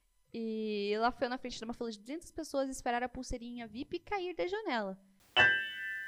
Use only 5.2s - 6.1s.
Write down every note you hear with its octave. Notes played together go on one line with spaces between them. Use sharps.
G6 A6 B6 E7 F#7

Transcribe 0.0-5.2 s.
E lá foi na frente de uma fila de 200 pessoas esperar a pulseirinha VIP cair da janela.